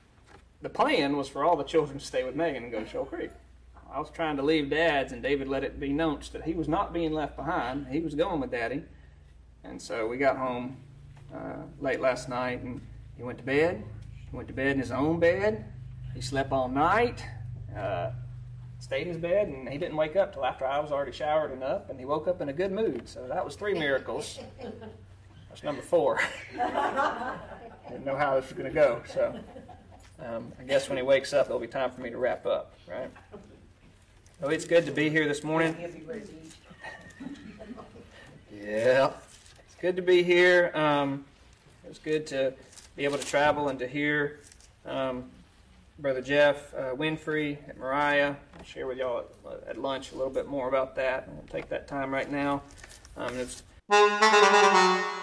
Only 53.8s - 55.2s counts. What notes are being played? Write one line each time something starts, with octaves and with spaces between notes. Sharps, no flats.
G#3
A3
G#3
G3
G#3
G3
F#3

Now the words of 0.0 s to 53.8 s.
the plan was for all the children to stay with Megan and go to Shoal Creek. I was trying to leave Dad's, and David let it be known that he was not being left behind. He was going with Daddy, and so we got home uh, late last night and he went to bed. He went to bed in his own bed. He slept all night. Uh, stayed in his bed, and he didn't wake up till after I was already showered and up, and he woke up in a good mood. So that was three miracles. That's number four. didn't know how this was going to go. So um, I guess when he wakes up, it'll be time for me to wrap up, right? So it's good to be here this morning. Yeah, it's good to be here. Um, it's good to be able to travel and to hear um, Brother Jeff uh, Winfrey at Mariah. I'll share with y'all at, at, lunch a little bit more about that. I won't take that time right now. Um, it's